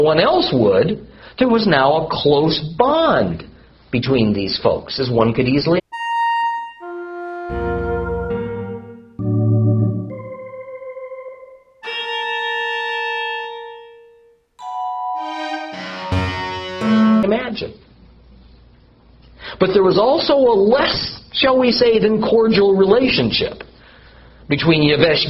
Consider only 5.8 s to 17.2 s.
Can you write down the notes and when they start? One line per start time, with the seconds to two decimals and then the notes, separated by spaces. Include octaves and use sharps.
5.93 A#5
6.82 F4
7.50 C2 F2 A#2 A#4
8.30 G#2 G3 A#3
9.19 A2 F#3 D4
10.10 C5
11.83 A#4 A5
14.59 F#5 A5 B5
15.13 D#4 G5
15.73 F#2
16.12 F#2 F#3
16.81 A3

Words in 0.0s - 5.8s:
one else would, there was now a close bond between these folks, as one could easily